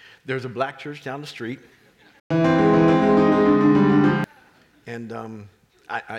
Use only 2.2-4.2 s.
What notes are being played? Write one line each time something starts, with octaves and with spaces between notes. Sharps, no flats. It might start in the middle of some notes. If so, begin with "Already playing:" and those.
E3
C4
G#3
E3
C4
G#3
D#4
G#3
D3
D3
G3
D3
F3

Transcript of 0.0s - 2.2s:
there's a black church down the street,